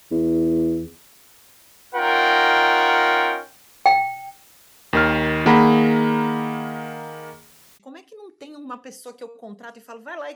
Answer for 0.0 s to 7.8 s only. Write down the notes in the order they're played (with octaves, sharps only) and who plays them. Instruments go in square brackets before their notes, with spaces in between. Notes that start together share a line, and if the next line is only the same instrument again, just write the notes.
[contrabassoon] E2
[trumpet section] C#4 D#4 F4 A#4 F#5 G5
[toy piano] G5
[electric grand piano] D#2 D#3 F6
D#3 A#3 G#4 F#5 A#5 B5